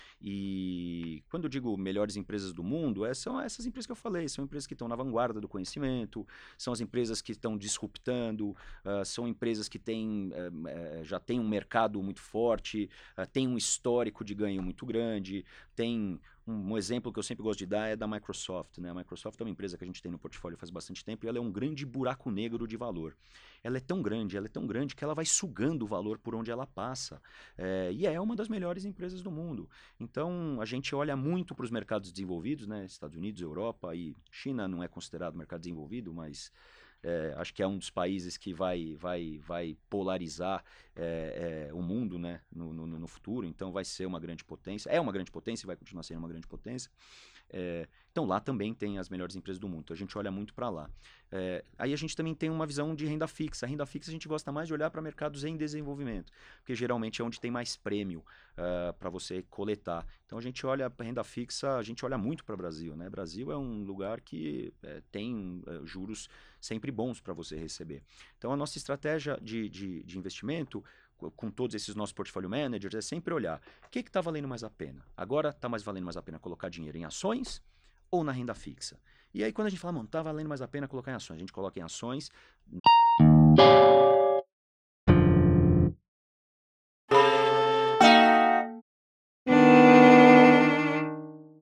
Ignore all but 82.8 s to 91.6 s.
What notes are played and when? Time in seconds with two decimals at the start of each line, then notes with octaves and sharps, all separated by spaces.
82.86 A#5
83.20 D#2
83.58 G4 C#5 D5 F5 G#5
85.08 E1 F#2 D3 F3
87.11 C3 G#4 A4 B5
88.01 A#3 D#4 F#4 F5 G5
89.49 D#3 B3 D4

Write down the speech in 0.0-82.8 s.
E quando eu digo melhores empresas do mundo, é, são essas empresas que eu falei, são empresas que estão na vanguarda do conhecimento, são as empresas que estão disruptando, uh, são empresas que têm, uh, uh, já têm um mercado muito forte, têm um histórico de ganho muito grande, têm um, exemplo que eu sempre gosto de dar é da Microsoft. Né? A Microsoft é uma empresa que a gente tem no portfólio faz bastante tempo e ela é um grande buraco negro de valor. Ela é tão grande, ela é tão grande que ela vai sugando o valor por onde ela passa. É, e é uma das melhores empresas do mundo. Então, a gente olha muito para os mercados desenvolvidos, né? Estados Unidos, Europa e China não é considerado mercado desenvolvido, mas é, acho que é um dos países que vai, vai, vai polarizar é, é, o mundo né, no, no, no, futuro, então vai ser uma grande potência. É uma grande potência e vai continuar sendo uma grande potência. Então lá também tem as melhores empresas do mundo, então a gente olha muito para lá. É, aí a gente também tem uma visão de renda fixa. A renda fixa a gente gosta mais de olhar para mercados em desenvolvimento, porque geralmente é onde tem mais prêmio uh, para você coletar. Então a gente olha para renda fixa, a gente olha muito para o Brasil. Né? Brasil é um lugar que é, tem uh, juros sempre bons para você receber. Então a nossa estratégia de, de, de investimento com todos esses nossos portfólio managers é sempre olhar o que está valendo mais a pena. Agora está mais valendo mais a pena colocar dinheiro em ações ou na renda fixa. E aí quando a gente fala, mano, tá valendo mais a pena colocar em ações, a gente coloca em ações